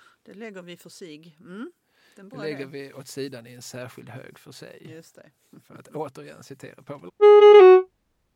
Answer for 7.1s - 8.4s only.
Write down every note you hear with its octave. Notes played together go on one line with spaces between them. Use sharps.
G#4
G#4
G#4
F#4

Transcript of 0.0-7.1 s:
Det lägger vi för sig. Mm. Det lägger vi åt sidan i en särskild hög för sig. Just det. För att återigen citera Povel.